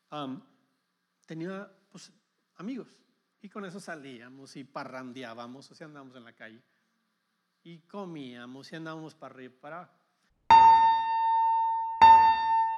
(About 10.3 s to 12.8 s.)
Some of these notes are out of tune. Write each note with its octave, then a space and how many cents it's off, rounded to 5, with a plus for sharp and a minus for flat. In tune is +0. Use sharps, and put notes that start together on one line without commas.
A5 +45
A5 +35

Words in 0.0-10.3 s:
tenía pues, amigos y con eso salíamos y parrandeábamos, o sea, andábamos en la calle. y comíamos y andábamos para arriba y.